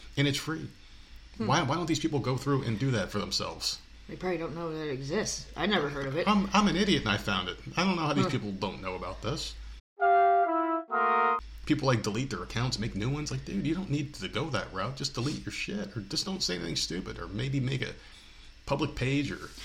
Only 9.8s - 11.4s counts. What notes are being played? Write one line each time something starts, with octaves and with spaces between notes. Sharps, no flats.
G4 F5
E4 F4 E5
A3 A#3 F#4 A#4 C6 D#6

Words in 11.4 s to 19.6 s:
People like delete their accounts, make new ones. Like, dude, you don't need to go that route. Just delete your shit, or just don't say anything stupid, or maybe make a public page, or